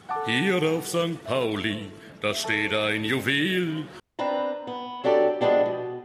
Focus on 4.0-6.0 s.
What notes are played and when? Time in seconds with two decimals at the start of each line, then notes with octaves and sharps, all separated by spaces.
4.19 C4 D4 B4 A#5
4.67 B3
5.04 F#3 D4 G4 A4 D5
5.41 F3 G#3 B3 D4 G4
5.66 B2